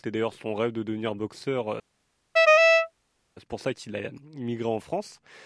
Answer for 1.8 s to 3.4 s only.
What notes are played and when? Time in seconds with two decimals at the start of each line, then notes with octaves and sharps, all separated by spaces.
2.36 E5
2.47 D#5
2.58 E5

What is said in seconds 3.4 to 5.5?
C'est pour ça qu'il a immigré en France.